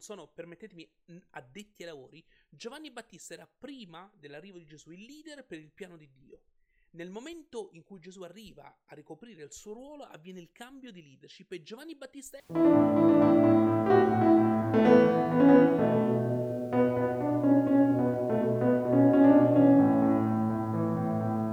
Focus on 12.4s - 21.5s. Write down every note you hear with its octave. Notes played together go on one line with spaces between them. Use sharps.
E3
E4
D4
A2
E3 E4
D4
A2 E4
A2 E4
A2
G4
A2 F#4
A2
E4
A2
A2
A3
E3 B3
E3
E3 B3
C#4
B3
E3
B2 A3
B2
B2
B2
B2 B3
B2 B3
B2 D4
B2 C#4
B2 C#4
B2
B3
B2
A3
B2
B2 B3
B2
C#4
B2
C#4
D4
B2
E3 C#4
A2
A2
A2
A2
E3
A2
A2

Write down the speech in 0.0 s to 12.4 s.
sono, permettetemi, addetti ai lavori, Giovanni Battista era prima dell'arrivo di Gesù il leader per il piano di Dio. Nel momento in cui Gesù arriva a ricoprire il suo ruolo, avviene il cambio di leadership e Giovanni Battista